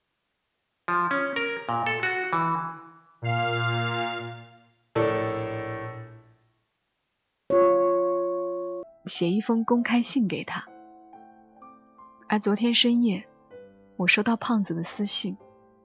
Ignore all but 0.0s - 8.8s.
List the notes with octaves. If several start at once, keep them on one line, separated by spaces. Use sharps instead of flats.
F3
C#4
A#4
A#2
A4
F#4
E3
A#2 F5
A#1 A2 A4 D5 A5
F4 C#5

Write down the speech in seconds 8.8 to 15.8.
写一封公开信给他。”而昨天深夜，我收到胖子的私信，